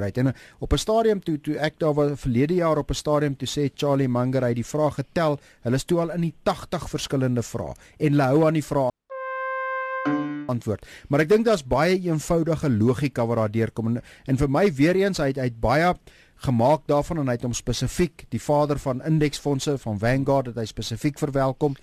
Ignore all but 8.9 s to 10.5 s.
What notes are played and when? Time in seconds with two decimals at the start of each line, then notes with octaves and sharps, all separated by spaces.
9.12 C5
10.05 D3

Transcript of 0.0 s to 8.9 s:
het. En op 'n stadium toe toe ek daar was verlede jaar op 'n stadium toe sê Charlie Munger hy die vrae getel. Hulle is toe al in die 80 verskillende vrae en hulle hou aan die vrae